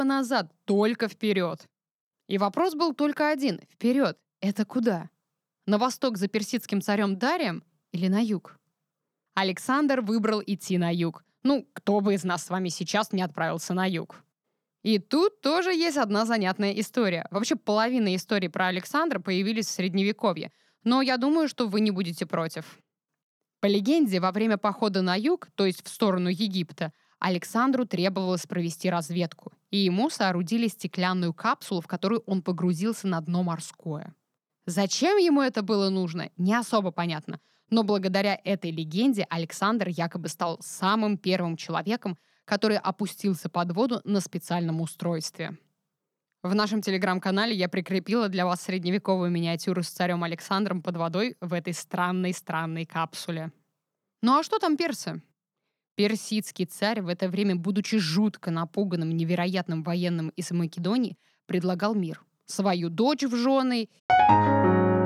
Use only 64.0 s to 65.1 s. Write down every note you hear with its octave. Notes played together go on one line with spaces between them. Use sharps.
F#5
G#5
G#2 A#5
C#4
F#3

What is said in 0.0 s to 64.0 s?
назад, только вперед. И вопрос был только один. Вперед. Это куда? На восток за персидским царем Дарием или на юг? Александр выбрал идти на юг. Ну, кто бы из нас с вами сейчас не отправился на юг? И тут тоже есть одна занятная история. Вообще половина историй про Александра появились в Средневековье. Но я думаю, что вы не будете против. По легенде, во время похода на юг, то есть в сторону Египта, Александру требовалось провести разведку, и ему соорудили стеклянную капсулу, в которую он погрузился на дно морское. Зачем ему это было нужно, не особо понятно. Но благодаря этой легенде Александр якобы стал самым первым человеком, который опустился под воду на специальном устройстве. В нашем телеграм-канале я прикрепила для вас средневековую миниатюру с царем Александром под водой в этой странной-странной капсуле. Ну а что там персы? Персидский царь в это время, будучи жутко напуганным невероятным военным из Македонии, предлагал мир. Свою дочь в жены